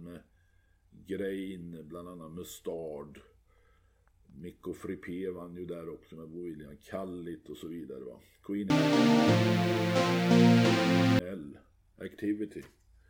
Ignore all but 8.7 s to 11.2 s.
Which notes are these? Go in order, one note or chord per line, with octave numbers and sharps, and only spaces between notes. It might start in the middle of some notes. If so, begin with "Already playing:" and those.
Already playing: C3 D#3 D4
A#3
A2 F3
A#2 F3 C4
A#3
A2 F3 C4